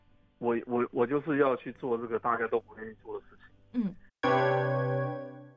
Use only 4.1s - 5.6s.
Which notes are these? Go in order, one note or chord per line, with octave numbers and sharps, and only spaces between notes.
C3 D4 B4 C#5 G5 G#6